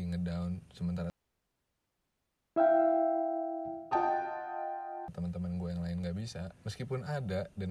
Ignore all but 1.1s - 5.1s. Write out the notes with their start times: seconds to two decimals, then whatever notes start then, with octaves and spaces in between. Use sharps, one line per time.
2.56 E4 E5 F5 G5
3.91 F4 D#5 F#5 G5 A5 D#6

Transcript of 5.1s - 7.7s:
teman-teman gue yang lain nggak bisa. Meskipun ada dan